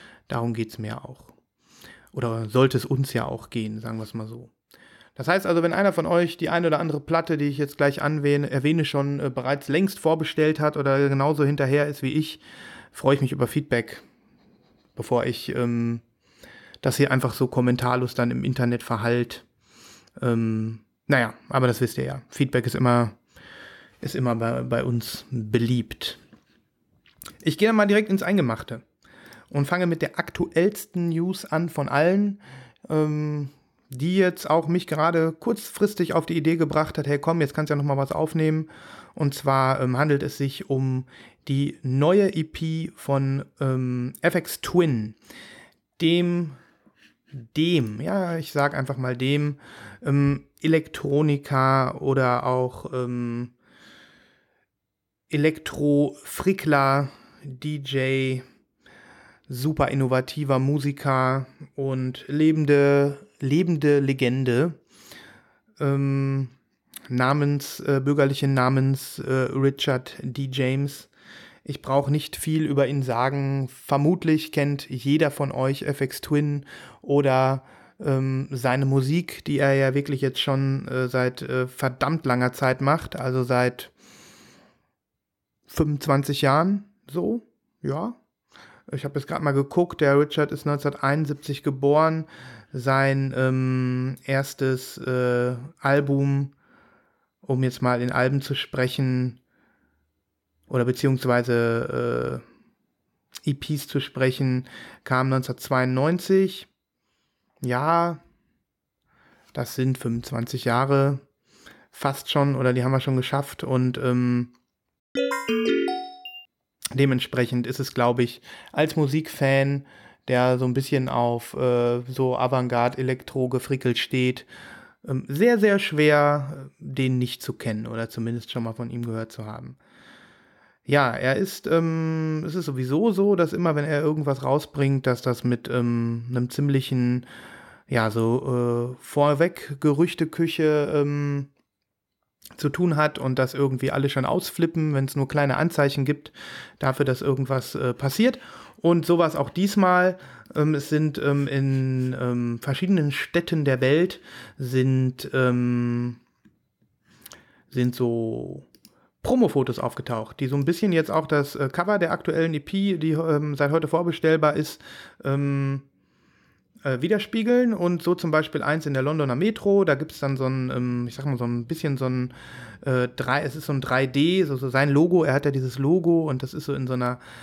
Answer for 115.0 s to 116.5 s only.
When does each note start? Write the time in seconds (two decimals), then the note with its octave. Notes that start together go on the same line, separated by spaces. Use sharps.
115.15 C#4 B4 C#5
115.31 B5 C6 F6 G6 A#6 C7
115.48 A#3 A4 D#7 F7
115.65 C#4 F4 G4 A4
115.88 F#5
116.25 F7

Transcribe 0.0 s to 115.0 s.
darum geht's mir auch. Oder sollte es uns ja auch gehen, sagen wir es mal so. Das heißt also, wenn einer von euch die eine oder andere Platte, die ich jetzt gleich anwähne, erwähne, schon äh, bereits längst vorbestellt hat oder genauso hinterher ist wie ich, freue ich mich über Feedback bevor ich ähm, das hier einfach so kommentarlos dann im Internet verhalt. Ähm, naja, aber das wisst ihr ja. Feedback ist immer, ist immer bei, bei uns beliebt. Ich gehe mal direkt ins Eingemachte und fange mit der aktuellsten News an von allen, ähm, die jetzt auch mich gerade kurzfristig auf die Idee gebracht hat, hey komm, jetzt kannst du ja noch mal was aufnehmen. Und zwar ähm, handelt es sich um die neue EP von ähm, FX Twin, dem, dem, ja, ich sag einfach mal dem ähm, Elektronika oder auch ähm, Elektro-Frickler, DJ, super innovativer Musiker und lebende, lebende Legende. Ähm, namens, äh, bürgerlichen Namens äh, Richard D. James, ich brauche nicht viel über ihn sagen. Vermutlich kennt jeder von euch FX Twin oder ähm, seine Musik, die er ja wirklich jetzt schon äh, seit äh, verdammt langer Zeit macht, also seit 25 Jahren so, ja. Ich habe jetzt gerade mal geguckt, der Richard ist 1971 geboren. Sein ähm, erstes äh, Album, um jetzt mal in Alben zu sprechen, oder beziehungsweise äh, EPs zu sprechen, kam 1992. Ja, das sind 25 Jahre fast schon oder die haben wir schon geschafft und ähm,